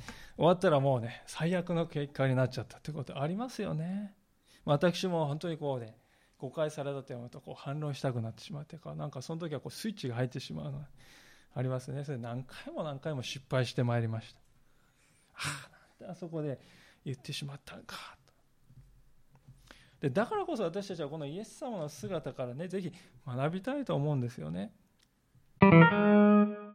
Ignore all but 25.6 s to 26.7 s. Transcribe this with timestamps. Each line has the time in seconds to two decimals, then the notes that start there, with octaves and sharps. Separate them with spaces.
25.62 G3
25.72 E3
25.82 A#4
25.91 G#3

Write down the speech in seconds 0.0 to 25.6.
わったらもうね最悪の結果になっちゃったってことありますよね。私も本当にこうね誤解されたというとこう反論したくなってしまってかなんかその時はこうスイッチが入ってしまうのがありますね。それ何回も何回も失敗してまいりました。ああなんであそこで言ってしまったんか。でだからこそ私たちはこのイエス様の姿からね、ぜひ学びたいと思うんですよね。